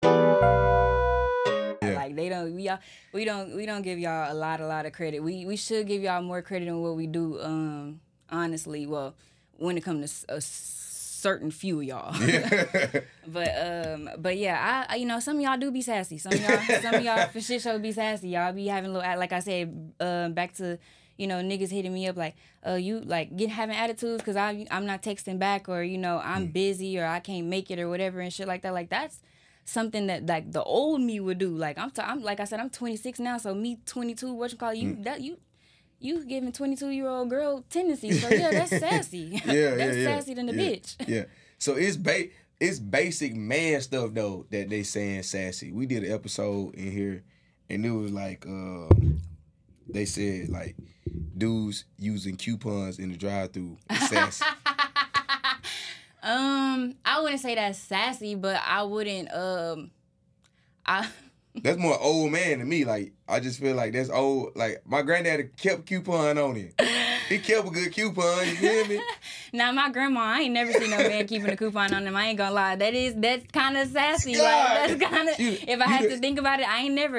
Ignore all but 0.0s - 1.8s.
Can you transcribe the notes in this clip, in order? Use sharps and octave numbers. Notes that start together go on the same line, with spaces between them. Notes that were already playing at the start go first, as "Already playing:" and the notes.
E3 G3 A3 B3 G#4 B4 D5
B1 F5
G#3 D#4 C#5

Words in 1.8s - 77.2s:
Yeah. Like they don't we all we don't we don't give y'all a lot a lot of credit. We we should give y'all more credit than what we do. Um, honestly, well, when it comes to a certain few of y'all. But um, but yeah, I, you know some of y'all do be sassy. Some of y'all, some of y'all for shit show be sassy. Y'all be having little like I said, uh, back to you know niggas hitting me up like, uh, you like get having attitudes because I I'm not texting back or you know I'm busy or I can't make it or whatever and shit like that. Like that's something that like the old me would do. Like I'm, t- I'm like I said, I'm 26 now, so me 22, what you call you that you. You giving 22 year old girl tendencies, so yeah, that's sassy. Yeah, that's yeah, yeah. sassy than the yeah, bitch. Yeah. So it's ba- it's basic man stuff though that they saying sassy. We did an episode in here, and it was like uh, they said like dudes using coupons in the drive-through sassy. Um, I wouldn't say that's sassy, but I wouldn't. Um, I That's more old man to me. Like I just feel like that's old. Like my granddaddy kept coupon on him. He kept a good coupon. You feel me? now my grandma, I ain't never seen no man keeping a coupon on them. I ain't gonna lie, that is that's kind of sassy. God. Like that's kind of. If I had to think about it, I ain't never.